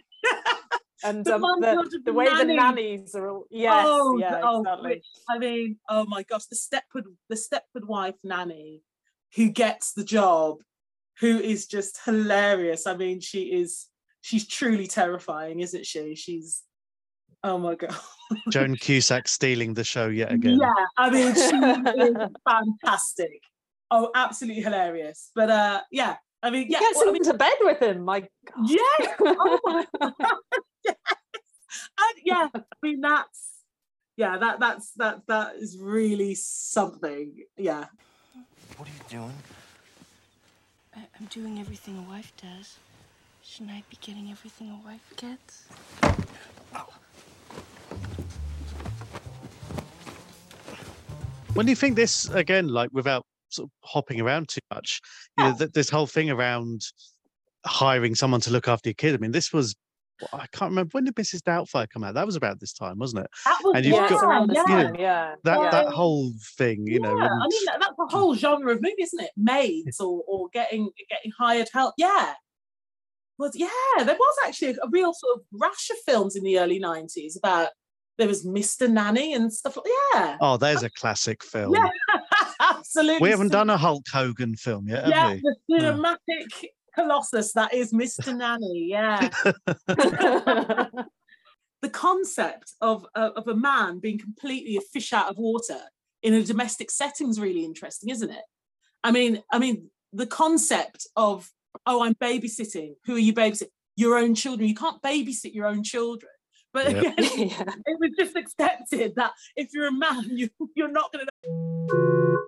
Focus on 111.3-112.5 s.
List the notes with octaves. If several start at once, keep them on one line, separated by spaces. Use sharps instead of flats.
E3
C#3 E3 F4 F#4 B4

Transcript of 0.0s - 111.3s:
yeah. and The um, the, the the way the nannies are all yes Oh, yeah oh, exactly which- I mean, oh my gosh, the Stepford, the Stepford wife nanny who gets the job, who is just hilarious. I mean, she is, she's truly terrifying, isn't she? She's, oh my god. Joan Cusack stealing the show yet again. Yeah, I mean, she is fantastic. Oh, absolutely hilarious. But uh, yeah, I mean, yeah, gets well, I mean, into bed with him my God. yeah, oh my yes. And yeah, I mean that's yeah, that that's that that is really something. Yeah. What are you doing? I- I'm doing everything a wife does. Shouldn't I be getting everything a wife gets? When do you think this again, like without sort of hopping around too much, you know, oh. th- this whole thing around hiring someone to look after your kid? I mean, this was I can't remember when did Mrs. Doubtfire come out. That was about this time, wasn't it? That was And you've yeah, got- it's around this yeah. time yeah That yeah. that whole thing, you know. yeah, and- I mean that, that's a whole genre of movie, isn't it? Maids or or getting getting hired help. Yeah. was yeah, there was actually a, a real sort of rash of films in the early nineties about there was Mr. Nanny and stuff like yeah. Oh, there's a classic film. Yeah, absolutely. We haven't done a Hulk Hogan film yet, have yeah, we? the cinematic colossus that is Mr. Nanny. Yeah. the concept of, uh, of a man being completely a fish out of water in a domestic setting is really interesting, isn't it? I mean, I mean, the concept of oh, I'm babysitting. Who are you babysitting? Your own children. You can't babysit your own children. But Yep. again, it was just accepted that if you're a man, you, you're not going to